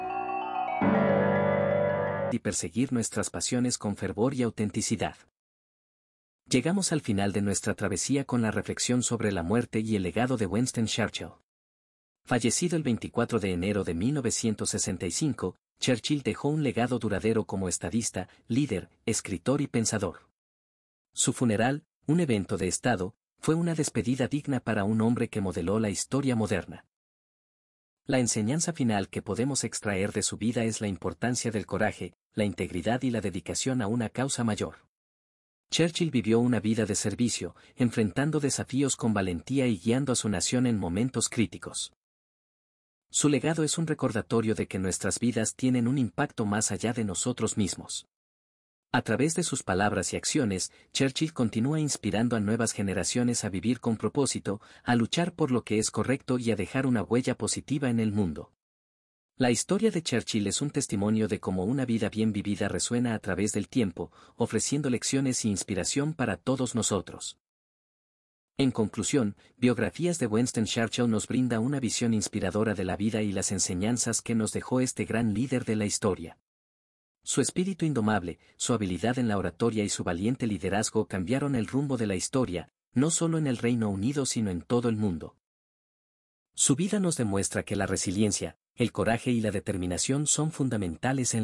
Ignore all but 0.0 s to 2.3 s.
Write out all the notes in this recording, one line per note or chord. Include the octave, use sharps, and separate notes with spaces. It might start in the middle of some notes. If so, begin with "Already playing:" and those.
Already playing: B1 F#5
G5
G5
A5
F#5
E5
A1 G2 D3 A3 E4 D5
C#5
B4
D5
D5
D5
B4
C#5